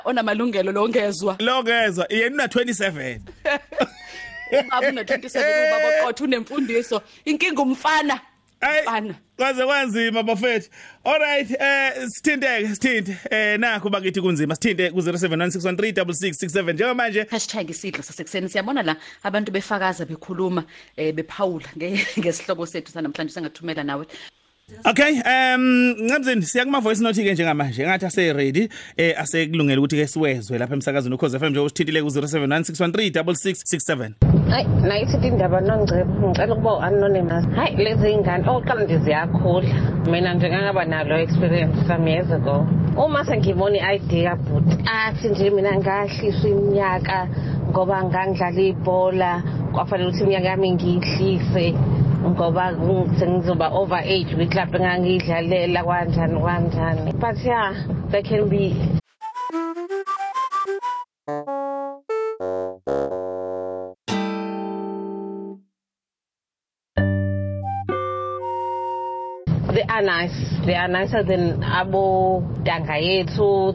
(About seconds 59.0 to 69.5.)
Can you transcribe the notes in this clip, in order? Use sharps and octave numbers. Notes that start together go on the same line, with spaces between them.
A5
B5
E4
F4
G4
D6
G5
C6
D6
G4
B5
D3
C#4
A4
F#2
C#2
F#2
G3 A3 E4 G4 A4 D#5
G2 D5
G5
F#4 C5 D6
A#5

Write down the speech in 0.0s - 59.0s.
onamalungelo longezwa longezwa yena una 27 ubaba una-27 ubaba oqotho unemfundiso. Inkinga umfana. Ay mfana kwaze kwanzima bafethu. Alright eh sithinte sithinte eh nakho bakithi kunzima. Sithinte ku 0716136667 njengamanje hashtag isidlo sasekuseni. Siyabona la abantu befakaza bekhuluma eh bephawula nge- ngesihloko sethu sanamhlanje sengathumela nawe. Okay um Ncamzini siya kuma voice note ke njengamanje. Ngathi ase ready eh asekulungela ukuthi ke siwezwe lapha emsakazweni ukhoze FM nje usithintile ku 0716136667 Hayi nayithi indaba nongcebo ngicela ukuba u-anonymous. Hayi lezi ngane oqala nje ziyakhula. Mina nje ngangaba nalo experience some years ago. Uma sengibona i-ID kabhuti athi nje mina ngahliswa iminyaka ngoba ngangidlala ibhola kwafanele ukuthi iminyaka yami ngiyihlise ngoba sengizoba over age kwi-club engangiyidlalela kanjani kanjani but yeah they can be